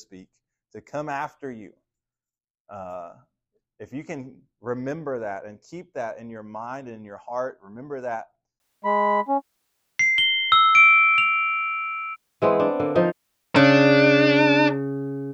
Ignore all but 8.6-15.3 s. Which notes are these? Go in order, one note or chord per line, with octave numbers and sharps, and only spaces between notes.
G#3 B5
C#4
C7
G7
E6
D7
F7
E3 G#3 B3 C4
D4
D3 A#3
F3 D#4
C#3 D4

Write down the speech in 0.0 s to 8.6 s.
speak, to come after you. Uh, if you can remember that and keep that in your mind and in your heart, remember that